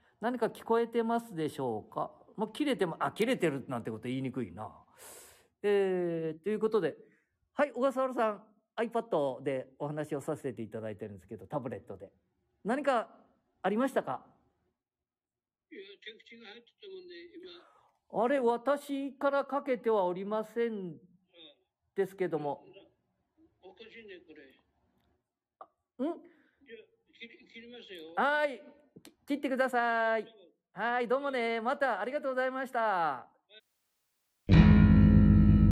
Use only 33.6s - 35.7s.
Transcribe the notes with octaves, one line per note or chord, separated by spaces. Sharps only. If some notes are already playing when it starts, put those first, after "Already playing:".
G#1 E2 G2